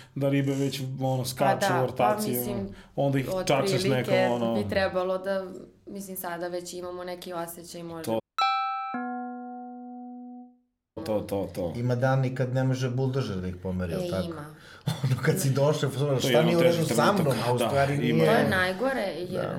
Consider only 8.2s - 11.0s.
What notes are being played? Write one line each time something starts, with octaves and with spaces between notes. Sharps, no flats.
G5 E6
B3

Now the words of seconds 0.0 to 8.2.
da ribe već, ono, skaču u ortaciji, ono, onda ih čačeš neko, ono, bi trebalo da, mislim, sada već imamo neki osjećaj, možemo...